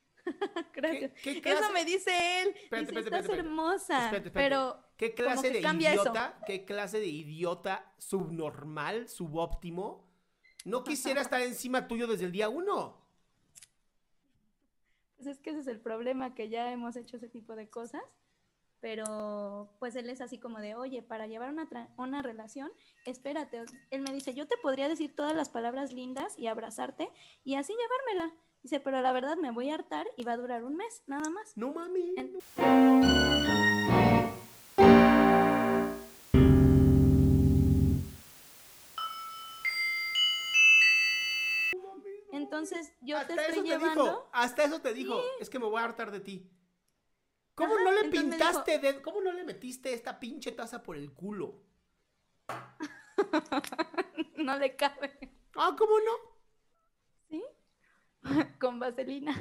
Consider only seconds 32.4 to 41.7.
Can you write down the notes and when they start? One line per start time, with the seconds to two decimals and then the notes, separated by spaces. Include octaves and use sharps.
32.59 C4 F4 A#4 C#5
33.03 D2 F#6
33.48 G#2 A#5 A#6
33.88 A#1 G2 A3 A#3 F#4
34.78 A#1 A#3 G4
36.34 F#1 D2 C3
38.98 E6
39.65 C7
40.15 F#7
40.54 E7
40.81 B6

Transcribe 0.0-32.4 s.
Gracias. qué clase- Eso me dice él. Espérate, dice, espérate, estás hermosa, Espérate, espérate. pero ¿Qué clase de eso. idiota, qué clase de idiota subnormal, subóptimo, no quisiera estar encima tuyo desde el día uno? Pues es que ese es el problema, que ya hemos hecho ese tipo de cosas, pero pues él es así como de, oye, para llevar una, tra- una relación, espérate. Él me dice, yo te podría decir todas las palabras lindas y abrazarte y así llevármela. Dice, pero la verdad me voy a hartar y va a durar un mes, nada más. No mami, En- no